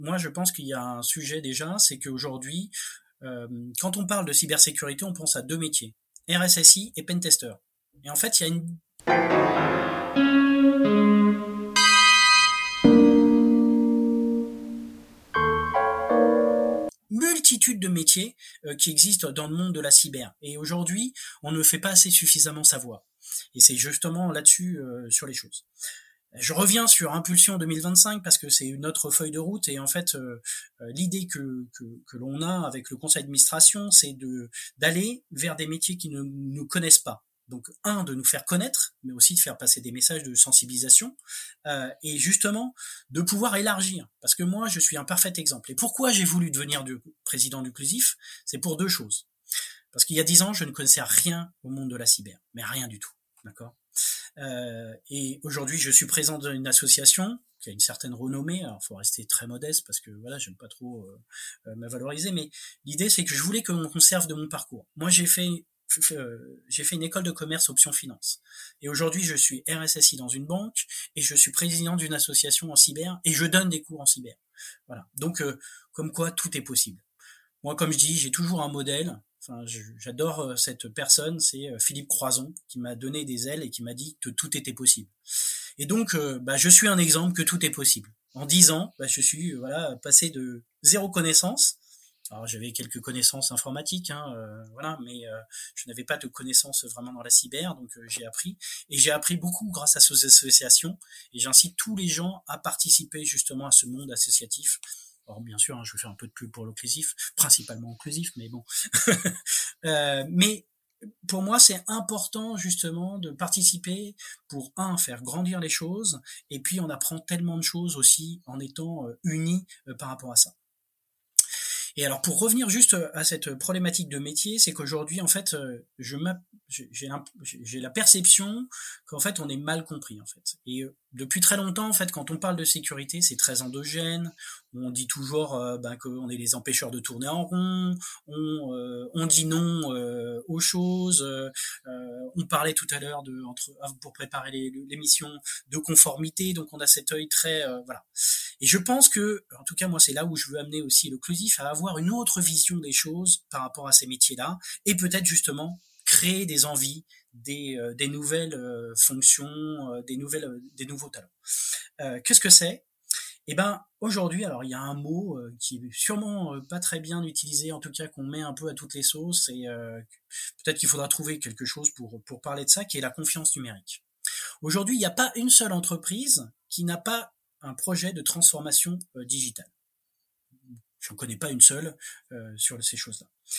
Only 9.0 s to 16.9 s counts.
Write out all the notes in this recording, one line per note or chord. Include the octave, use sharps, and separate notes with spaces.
A#2 E3 F3 B4 G5 A6
F2 D3 D#4 F#4 C#5
G#1 F4
C#4
G#3
B5 D#6 G6 C7
A#3 D4
D#2 A4 C6 C#6 G6
C#5 F5 G5 B5
A#3 D#4 B4 C#5 D5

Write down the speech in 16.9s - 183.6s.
multitude de métiers euh, qui existent dans le monde de la cyber. Et aujourd'hui, on ne fait pas assez suffisamment savoir. Et c'est justement là-dessus euh, sur les choses. Je reviens sur Impulsion 2025 parce que c'est une autre feuille de route et en fait euh, euh, l'idée que, que, que l'on a avec le conseil d'administration c'est de d'aller vers des métiers qui ne nous connaissent pas. Donc un de nous faire connaître, mais aussi de faire passer des messages de sensibilisation euh, et justement de pouvoir élargir. Parce que moi je suis un parfait exemple. Et pourquoi j'ai voulu devenir du président du Clusif C'est pour deux choses. Parce qu'il y a dix ans je ne connaissais rien au monde de la cyber, mais rien du tout. D'accord? Et aujourd'hui, je suis présent dans une association qui a une certaine renommée. Alors, faut rester très modeste parce que voilà, j'aime pas trop euh, euh me valoriser. Mais l'idée, c'est que je voulais qu'on conserve de mon parcours. Moi, j'ai fait euh, j'ai fait une école de commerce option finance. Et aujourd'hui, je suis RSSI dans une banque et je suis président d'une association en cyber et je donne des cours en cyber. Voilà. Donc, comme quoi, tout est possible. Moi, comme je dis, j'ai toujours un modèle. Enfin, j'adore euh, cette personne, c'est euh, Philippe Croison, qui m'a donné des ailes et qui m'a dit que tout était possible. Et donc, euh, bah, je suis un exemple que tout est possible. En dix ans, bah, je suis voilà passé de zéro connaissance. Alors j'avais quelques connaissances informatiques, hein, voilà, mais je n'avais pas de connaissances vraiment dans la cyber, donc j'ai appris et j'ai appris beaucoup grâce à ces associations. Et j'incite tous les gens à participer justement à ce monde associatif alors bien sûr, hein, je faire un peu de pub pour l'occlusif, principalement inclusif, mais bon. euh, mais pour moi, c'est important justement de participer pour un faire grandir les choses, et puis on apprend tellement de choses aussi en étant euh, unis euh, par rapport à ça. Et alors pour revenir juste à cette problématique de métier, c'est qu'aujourd'hui en fait, je j'ai la perception qu'en fait on est mal compris en fait. Depuis très longtemps en fait, quand on parle de sécurité, c'est très endogène. On dit toujours euh, ben, qu'on est les empêcheurs de tourner en rond. On, euh, on dit non euh, aux choses. on parlait tout à l'heure de entre pour préparer l'émission de conformité. Donc on a cet œil très voilà. Et je pense que, en tout cas moi c'est là où je veux amener aussi l'occlusif à avoir une autre vision des choses par rapport à ces métiers-là et peut-être justement créer des envies, des, nouvelles fonctions, des nouvelles, des nouveaux talents. Qu'est-ce que c'est? Eh ben aujourd'hui, alors il y a un mot euh, qui est sûrement euh, pas très bien utilisé, en tout cas qu'on met un peu à toutes les sauces, et euh, peut-être qu'il faudra trouver quelque chose pour pour parler de ça, qui est la confiance numérique. Aujourd'hui, il n'y a pas une seule entreprise qui n'a pas un projet de transformation digitale. Je n'en connais pas une seule sur ces choses-là.